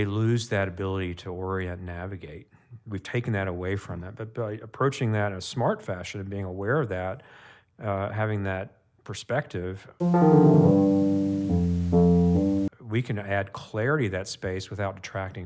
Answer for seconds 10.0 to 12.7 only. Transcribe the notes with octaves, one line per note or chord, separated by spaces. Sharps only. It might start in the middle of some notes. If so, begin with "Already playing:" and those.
Already playing: F3
F3
D#3
D3
C3
G#2
G2
F2
F2
G2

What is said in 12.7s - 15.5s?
we can add clarity to that space without detracting